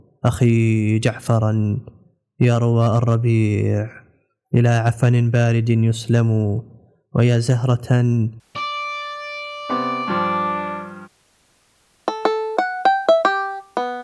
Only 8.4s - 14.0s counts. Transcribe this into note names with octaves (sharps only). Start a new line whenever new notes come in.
D5
C3 B3 D6
G2 F3 D4
A4
A4
F#5
G5
E5
G4
B3